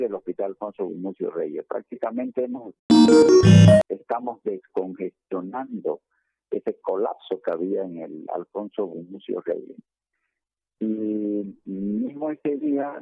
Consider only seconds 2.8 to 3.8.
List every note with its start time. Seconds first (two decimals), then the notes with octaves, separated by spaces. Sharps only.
2.90 A#3 D#4
3.08 D#4 A#4
3.29 F#4
3.43 G#2 E3 G3
3.68 D#5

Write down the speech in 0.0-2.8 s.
del Hospital Alfonso Gumucio Reyes. Prácticamente hemos,